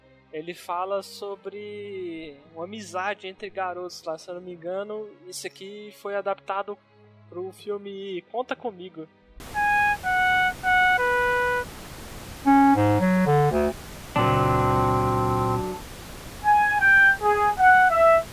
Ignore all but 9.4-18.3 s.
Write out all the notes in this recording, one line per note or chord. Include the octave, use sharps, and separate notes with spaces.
G#5
F#5
F#5
B4
C#4
G#2
F#3
D3
D2
D#1 C#2 A#2 F#3 C4 D4
G#5
G5
G#4
F#5
E5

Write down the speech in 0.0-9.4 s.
ele fala sobre uma amizade entre garotos lá, se eu não me engano. Isso aqui foi adaptado pro filme Conta Comigo